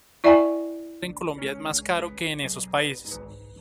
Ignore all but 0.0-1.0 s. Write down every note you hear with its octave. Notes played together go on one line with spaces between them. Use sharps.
E4 D5 E5 G5 G#5 A#5